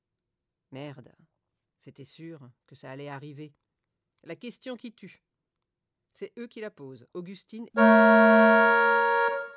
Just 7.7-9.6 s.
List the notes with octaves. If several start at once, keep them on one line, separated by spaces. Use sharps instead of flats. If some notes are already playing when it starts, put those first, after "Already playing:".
A3 A#4 C#5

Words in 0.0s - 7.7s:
Merde, c'était sûr que ça allait arriver. La question qui tue. C'est eux qui la posent, Augustine